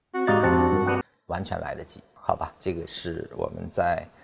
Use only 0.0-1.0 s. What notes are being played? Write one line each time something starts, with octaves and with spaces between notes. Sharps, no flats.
C4 F#4
G#2 D#4 F#4 G4 D5 F5 A6
F2 C4 G4 F#5 A5
D4
G2 A#4
B3 C4 D4 F#5